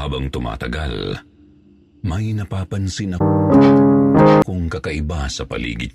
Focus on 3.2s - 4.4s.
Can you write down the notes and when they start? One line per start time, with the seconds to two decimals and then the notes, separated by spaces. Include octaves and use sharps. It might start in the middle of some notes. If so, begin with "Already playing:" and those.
Already playing: G2 D#3 G3
3.50 C#3 G#3 C#4
4.14 D#3 G#3 D#4 G#4 C5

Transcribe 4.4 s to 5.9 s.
akong kakaiba sa paligid